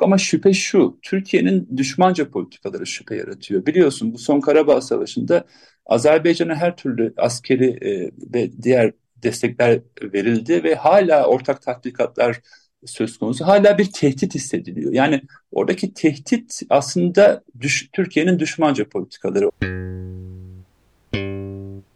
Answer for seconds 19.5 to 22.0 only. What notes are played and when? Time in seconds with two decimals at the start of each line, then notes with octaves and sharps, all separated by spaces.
19.62 F#2
21.13 G2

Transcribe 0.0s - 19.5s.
ama şüphe şu. Türkiye'nin düşmanca politikaları şüphe yaratıyor. Biliyorsun bu son Karabağ Savaşı'nda Azerbaycan'a her türlü askeri e, ve diğer destekler verildi ve hala ortak tatbikatlar söz konusu. Hala bir tehdit hissediliyor. Yani oradaki tehdit aslında düş, Türkiye'nin düşmanca politikaları